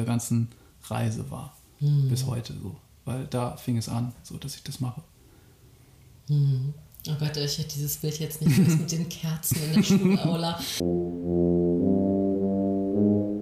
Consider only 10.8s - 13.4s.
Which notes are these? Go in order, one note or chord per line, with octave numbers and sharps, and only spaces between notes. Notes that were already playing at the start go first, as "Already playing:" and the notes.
Already playing: F2
F2
G2
G2
G#2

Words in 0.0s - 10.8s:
ganzen Reise war. Mhm. Bis heute so. Weil da fing es an, so dass ich das mache. Mhm. Oh Gott, ich hätte dieses Bild jetzt nicht mit den Kerzen in der Schulaula.